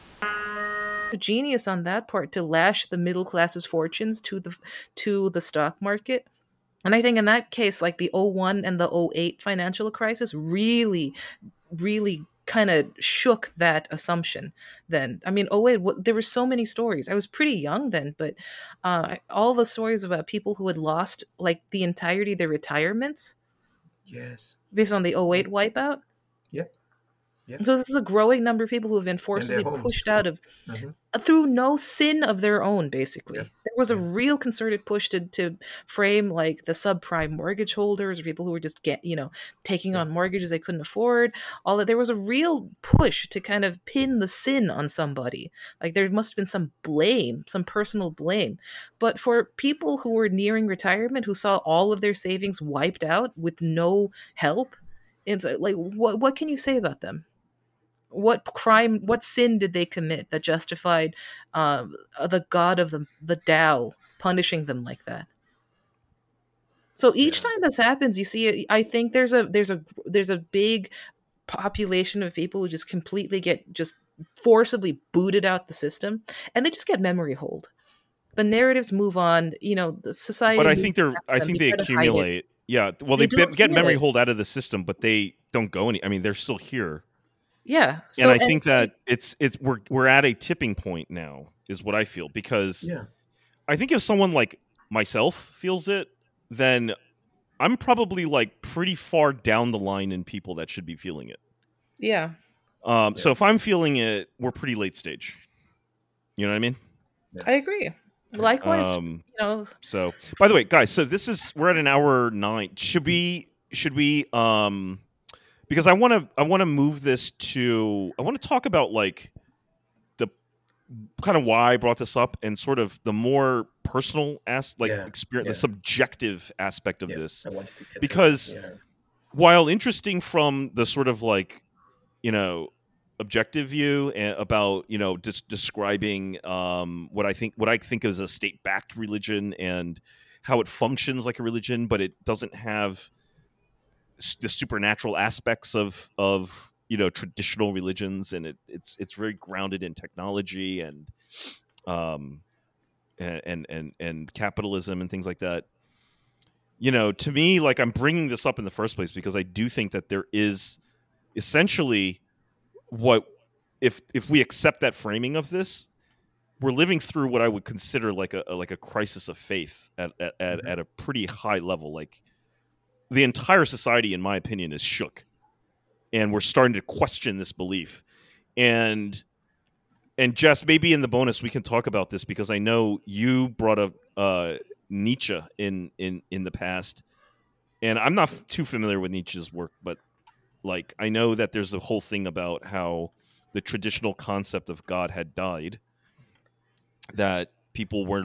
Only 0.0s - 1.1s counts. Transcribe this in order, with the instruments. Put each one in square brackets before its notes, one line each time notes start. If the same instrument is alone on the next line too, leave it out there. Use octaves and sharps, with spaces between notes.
[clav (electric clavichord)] G#3
[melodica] D#5